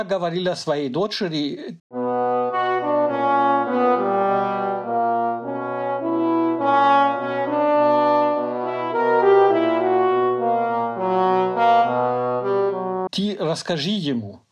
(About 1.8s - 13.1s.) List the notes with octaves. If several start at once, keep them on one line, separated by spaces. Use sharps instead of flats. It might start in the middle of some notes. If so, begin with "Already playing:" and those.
B2 B3
B2 F#4
D4
A#2 C#4
A#2 B3
G3
B2
A#2 A#3
B2 C#4
B2 E4
A#2 C#4
B2 C#4
D4
B2
B2
E4
B2 A#4
G4
A#2 E4
F#4
B2
A#3
A#2
F#3
B2
A#3
B2
B2 G3
F#3